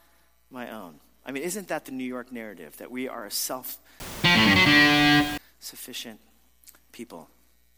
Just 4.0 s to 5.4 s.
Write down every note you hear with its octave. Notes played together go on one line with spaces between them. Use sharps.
F3
A2
G2
F#3
D3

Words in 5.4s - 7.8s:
sufficient people?